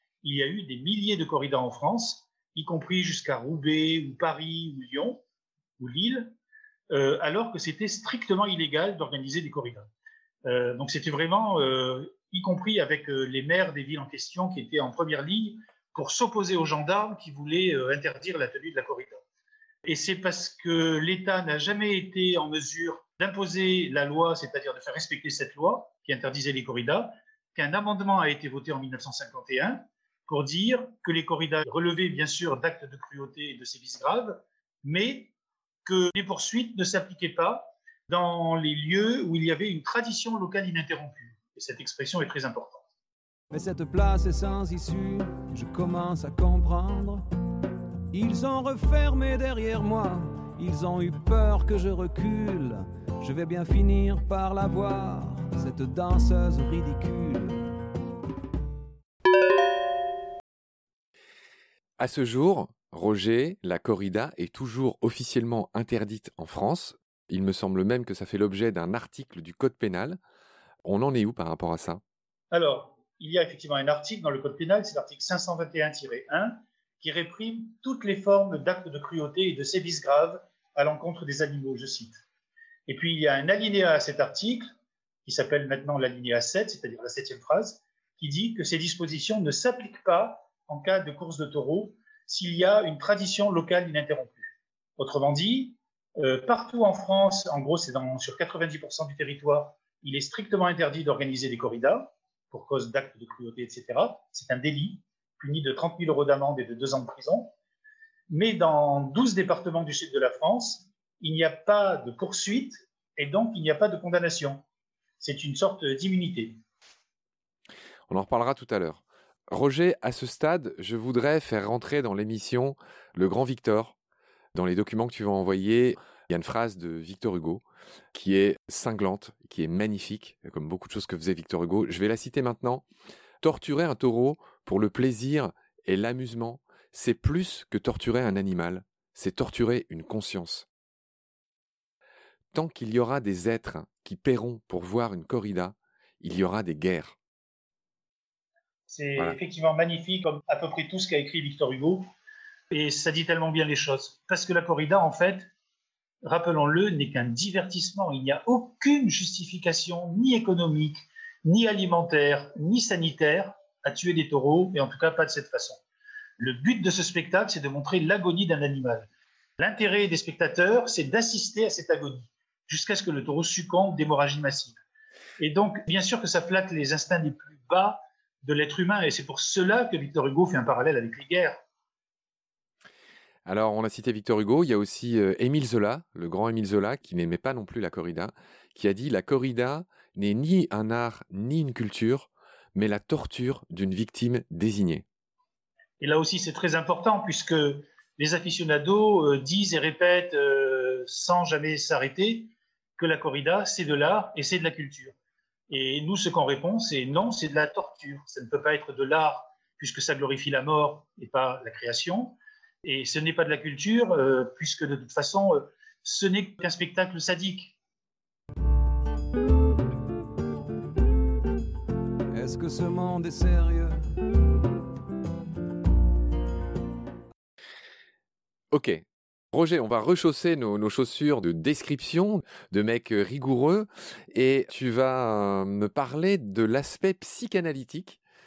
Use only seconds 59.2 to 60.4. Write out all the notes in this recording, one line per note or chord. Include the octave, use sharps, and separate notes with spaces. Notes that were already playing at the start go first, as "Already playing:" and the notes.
F#4
D5
C#5
G4
F5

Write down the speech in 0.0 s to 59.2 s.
il y a eu des milliers de corridas en France, y compris jusqu'à Roubaix ou Paris ou Lyon ou Lille, euh, alors que c'était strictement illégal d'organiser des corridas. Euh, donc c'était vraiment euh, y compris avec les maires des villes en question qui étaient en première ligne pour s'opposer aux gendarmes qui voulaient interdire la tenue de la corrida. Et c'est parce que l'État n'a jamais été en mesure d'imposer la loi, c'est-à-dire de faire respecter cette loi qui interdisait les corridas, qu'un amendement a été voté en 1951 pour dire que les corridas relevaient bien sûr d'actes de cruauté et de sévices graves, mais que les poursuites ne s'appliquaient pas dans les lieux où il y avait une tradition locale ininterrompue cette expression est très importante. Mais cette place est sans issue, je commence à comprendre. Ils ont refermé derrière moi, ils ont eu peur que je recule. Je vais bien finir par la voir, cette danseuse ridicule.